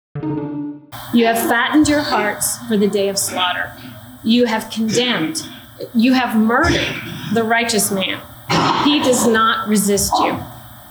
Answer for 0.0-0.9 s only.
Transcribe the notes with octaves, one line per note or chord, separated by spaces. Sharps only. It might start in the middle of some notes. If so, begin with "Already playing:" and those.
D3
D#4
D3
D4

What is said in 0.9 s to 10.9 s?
You have fattened your hearts for the day of slaughter. You have condemned, you have murdered the righteous man. He does not resist you.